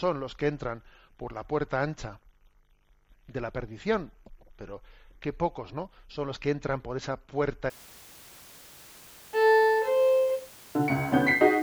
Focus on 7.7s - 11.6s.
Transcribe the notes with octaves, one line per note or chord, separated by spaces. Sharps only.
A4
C5
D3
C#2 C#7
D2 B3 C#4 G6
B6 C7
D#4 F#4 G#4 D#5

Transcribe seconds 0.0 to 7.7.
son los que entran por la puerta ancha de la perdición, pero qué pocos, ¿no? Son los que entran por esa puerta